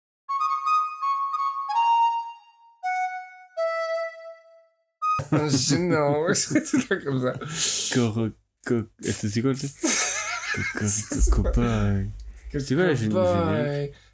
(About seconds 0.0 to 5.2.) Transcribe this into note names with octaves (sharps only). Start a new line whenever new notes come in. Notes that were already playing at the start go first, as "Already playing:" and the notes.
C#6
D#6
C#6
D#6
C#6
D#6
C#6
G#5
A#5
F#5
E5
D#6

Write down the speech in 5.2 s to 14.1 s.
gênant, c'est comme ça. Cor... co- c'est quoi le truc Co- co- Copain. C'est quoi la gén- Bye.